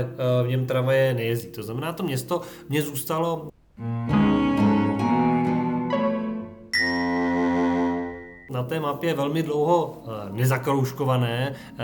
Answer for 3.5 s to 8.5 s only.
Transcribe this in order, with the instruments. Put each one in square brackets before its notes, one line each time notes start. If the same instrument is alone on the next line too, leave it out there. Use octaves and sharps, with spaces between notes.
[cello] A#2
[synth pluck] D2 G#3 [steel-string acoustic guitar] B2 D#3 [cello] C#4
[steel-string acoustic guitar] G#2 F#3 A4
[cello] B2 E3 [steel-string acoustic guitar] A#3 F#4 G#5
[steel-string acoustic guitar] G2 F3
[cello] A3 [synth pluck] C#5 B5
[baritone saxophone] F2 [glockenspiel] A#6 B6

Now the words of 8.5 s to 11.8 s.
na té mapě velmi dlouho nezakroužkované,